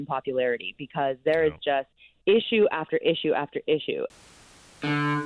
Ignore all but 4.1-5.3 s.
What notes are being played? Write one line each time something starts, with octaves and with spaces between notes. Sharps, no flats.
D3